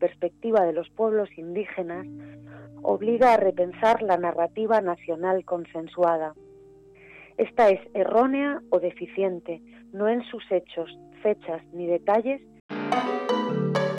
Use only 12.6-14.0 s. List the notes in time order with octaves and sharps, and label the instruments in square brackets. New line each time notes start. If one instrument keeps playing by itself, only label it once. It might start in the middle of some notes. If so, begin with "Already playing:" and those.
[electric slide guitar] D3 G#3 A#3
[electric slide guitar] A3 C4 F5 [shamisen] B3 F#5
[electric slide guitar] G4 [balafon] G#4 B4 C#5
[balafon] A3 B3 D#4 [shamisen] B4
[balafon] D3 F#3 A4
[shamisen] C#5 D5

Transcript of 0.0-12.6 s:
perspectiva de los pueblos indígenas obliga a repensar la narrativa nacional consensuada. Esta es errónea o deficiente, no en sus hechos, fechas ni detalles,